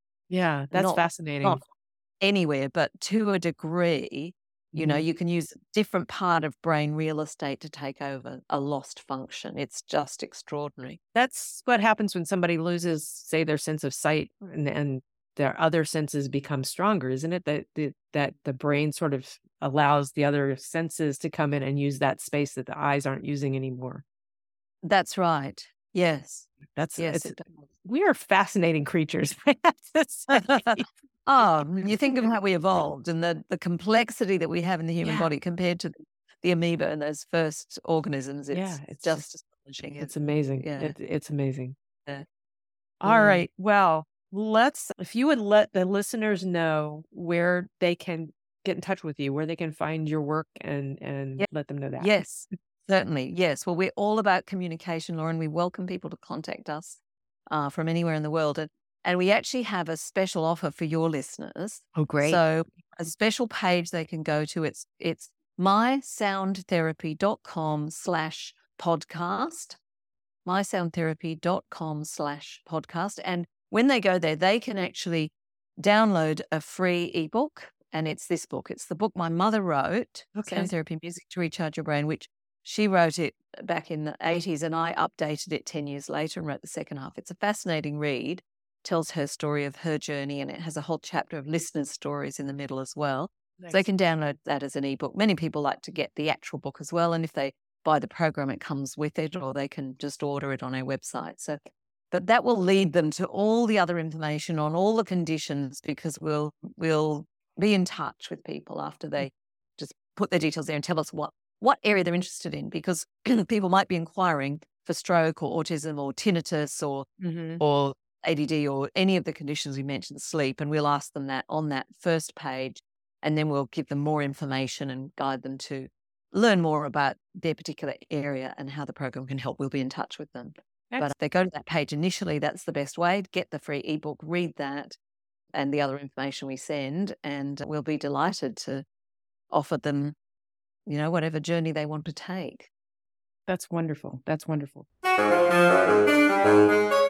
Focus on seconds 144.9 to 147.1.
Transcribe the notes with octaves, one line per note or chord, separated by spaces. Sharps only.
F#4
G#2
F3
F3
F#2
G#2
D4
G3
G#2
G#3
C#5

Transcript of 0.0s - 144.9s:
Yeah, that's not, fascinating. Not anywhere, but to a degree, you know, mm-hmm. you can use a different part of brain real estate to take over a lost function. It's just extraordinary. That's what happens when somebody loses, say, their sense of sight and, and their other senses become stronger, isn't it? That the, that the brain sort of allows the other senses to come in and use that space that the eyes aren't using anymore. That's right. Yes. That's yes. we are fascinating creatures. I have to say. Oh, you think of how we evolved and the, the complexity that we have in the human yeah. body compared to the amoeba and those first organisms. It's, yeah, it's just astonishing. It's amazing. Yeah. It, it's amazing. Yeah. All mm. right. Well, let's, if you would let the listeners know where they can get in touch with you, where they can find your work and, and yeah. let them know that. Yes, certainly. Yes. Well, we're all about communication, Laurin. We welcome people to contact us uh, from anywhere in the world. And and we actually have a special offer for your listeners. Oh, great. So a special page they can go to. It's it's mysoundtherapy.com slash podcast. mysoundtherapy.com slash podcast. And when they go there, they can actually download a free ebook. And it's this book. It's the book my mother wrote, okay. Sound Therapy Music to Recharge Your Brain, which she wrote it back in the 80s and I updated it 10 years later and wrote the second half. It's a fascinating read tells her story of her journey, and it has a whole chapter of listeners' stories in the middle as well. Nice. So they can download that as an ebook. Many people like to get the actual book as well, and if they buy the program, it comes with it, or they can just order it on our website. So, but that will lead them to all the other information on all the conditions because we'll we'll be in touch with people after they mm. just put their details there and tell us what what area they're interested in because people might be inquiring for stroke or autism or tinnitus or mm-hmm. or ADD or any of the conditions we mentioned, sleep, and we'll ask them that on that first page. And then we'll give them more information and guide them to learn more about their particular area and how the program can help. We'll be in touch with them. But if they go to that page initially, that's the best way. Get the free ebook, read that and the other information we send, and we'll be delighted to offer them, you know, whatever journey they want to take. That's wonderful. That's wonderful.